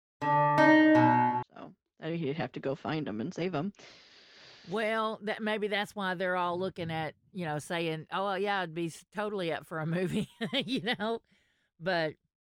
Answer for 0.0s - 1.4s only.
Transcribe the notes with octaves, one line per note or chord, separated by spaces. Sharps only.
D3
D#4
B2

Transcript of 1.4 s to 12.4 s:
So uh, he'd have to go find him and save him. Well, that maybe that's why they're all looking at, you know, saying, "Oh, well, yeah, I'd be totally up for a movie," you know. But